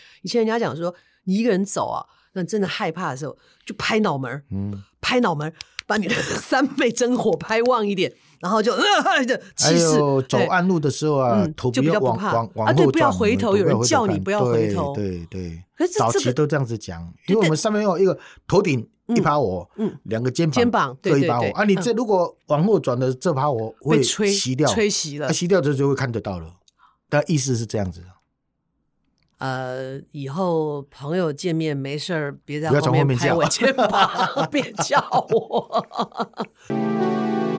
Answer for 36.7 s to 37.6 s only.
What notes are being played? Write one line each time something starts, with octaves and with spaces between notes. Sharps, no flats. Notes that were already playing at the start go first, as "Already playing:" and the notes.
Already playing: C#3 E3 A3 G4
F#4